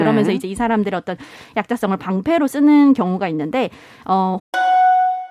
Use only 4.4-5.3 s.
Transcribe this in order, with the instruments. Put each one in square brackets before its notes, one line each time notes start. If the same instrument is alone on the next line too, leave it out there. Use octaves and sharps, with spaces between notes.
[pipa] F#5